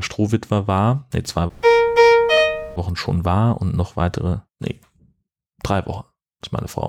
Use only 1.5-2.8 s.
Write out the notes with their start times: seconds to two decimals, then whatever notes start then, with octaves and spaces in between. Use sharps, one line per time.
1.63 A#4
1.97 A#4
2.29 D#5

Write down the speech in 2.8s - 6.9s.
Wochen schon war und noch weitere, nee, drei Wochen ist meine Frau